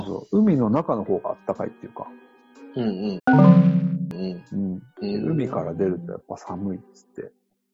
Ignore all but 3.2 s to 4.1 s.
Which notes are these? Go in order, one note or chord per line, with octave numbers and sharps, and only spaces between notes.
C4
D3
F#3
F3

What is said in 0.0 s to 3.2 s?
そうそう。海の中の方が暖かいっていうか、うんうんう